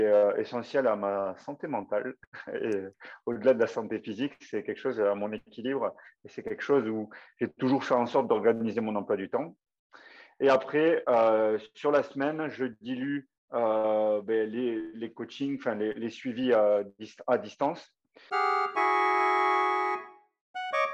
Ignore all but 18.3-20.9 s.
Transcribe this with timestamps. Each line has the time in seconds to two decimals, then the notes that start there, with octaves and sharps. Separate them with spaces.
18.32 G4 G#4 F#5 F6
18.76 E4 F#4 G#4 E5 G#5 C#6
20.55 F#5 F#6
20.73 C#5 D#5 C#6 D6